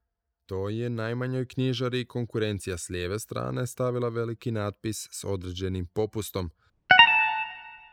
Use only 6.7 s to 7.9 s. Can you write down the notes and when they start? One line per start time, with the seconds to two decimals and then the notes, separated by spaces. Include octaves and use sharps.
6.91 F#5
6.99 A#5
7.07 A5